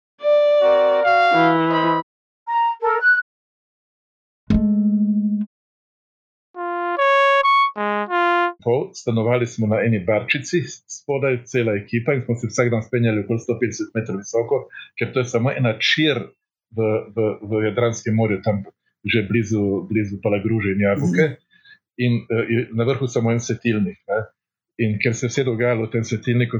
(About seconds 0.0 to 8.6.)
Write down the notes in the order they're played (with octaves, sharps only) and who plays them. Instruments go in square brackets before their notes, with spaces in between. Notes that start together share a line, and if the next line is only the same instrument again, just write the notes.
[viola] D5
[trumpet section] C4 F#4 A#4
F#4 F5
[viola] E3
[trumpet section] C5 D#5 B5
[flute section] A#5
A4 A#4
F#6
[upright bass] G#3 A3
[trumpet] F4
C#5
C#6
G#3
F4